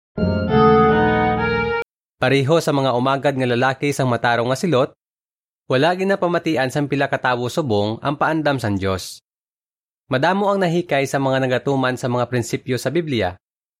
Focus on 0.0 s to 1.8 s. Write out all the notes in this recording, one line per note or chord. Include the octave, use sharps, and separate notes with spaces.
F#2 A2 C3 F3 G#3 F6
D#2 C#3 E3 G#3 A3 G#4 A4 F#5
A#1 B3 D#4 F#5
A#4 G#5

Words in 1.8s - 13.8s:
Pareho sa mga umagad nga lalaki sang matarong nga silot, wala ginapamatian sang pila katawo subong ang paandam sang Dios. Madamo ang nahikay sa mga nagatuman sa mga prinsipyo sa Biblia.